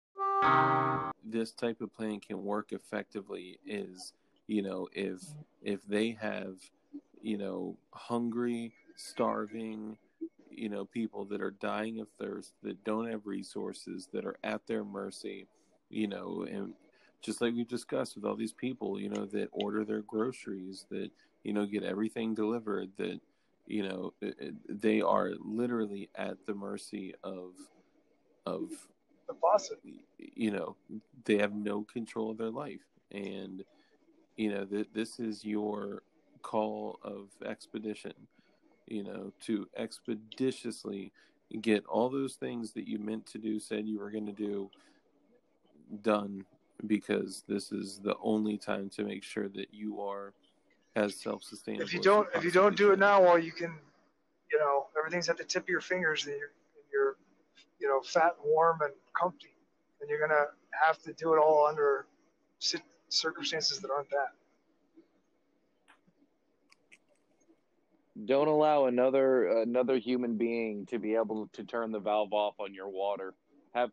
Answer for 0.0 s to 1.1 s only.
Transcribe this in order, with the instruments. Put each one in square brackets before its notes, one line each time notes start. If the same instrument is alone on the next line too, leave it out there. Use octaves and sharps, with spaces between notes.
[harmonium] G4
[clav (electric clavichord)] C3 D#3 C#4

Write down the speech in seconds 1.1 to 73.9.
this type of plan can work effectively is you know if if they have you know hungry starving you know people that are dying of thirst that don't have resources that are at their mercy you know and just like we discussed with all these people you know that order their groceries that you know get everything delivered that you know they are literally at the mercy of of the boss you know they have no control of their life. And you know that this is your call of expedition you know to expeditiously get all those things that you meant to do said you were going to do done because this is the only time to make sure that you are as self-sustainable if you don't if you don't do it now while you can you know everything's at the tip of your fingers and you're, and you're you know fat and warm and comfy and you're gonna have to do it all under circumstances that aren't that Don't allow another another human being to be able to turn the valve off on your water. Have